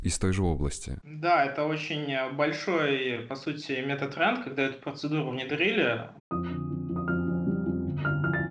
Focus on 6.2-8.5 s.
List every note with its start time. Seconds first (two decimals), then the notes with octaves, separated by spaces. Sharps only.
6.31 F2 D#6
6.50 D3
6.70 F2
6.89 F2
6.96 D#6
7.08 F2 F6
7.28 F2
7.47 G3
7.66 F2
7.85 G1
8.05 G1 F6
8.23 F3 F6
8.33 A6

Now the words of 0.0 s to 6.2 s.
из той же области. Да, это очень большой, по сути, метатренд, когда эту процедуру внедрили,